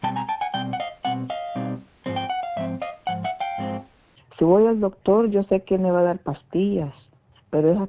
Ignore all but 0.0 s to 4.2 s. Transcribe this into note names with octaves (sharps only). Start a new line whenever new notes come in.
B2 G3 C4 G5 A5
G#5 A#5
G5 A5
F#5 G#5
B2 G3 C4 G5
F#5
D#5 F5
B2 G3 C4 F#5
D#5 F5
B2 G3 C4 D#4
G#2 F3 G#3 C4
G5
F#5
F5
G#2 F3 C4 E5
D#5 F5
G#2 F3 F#5
E5 F#5
F5 G5
G#2 F3 G#3 C4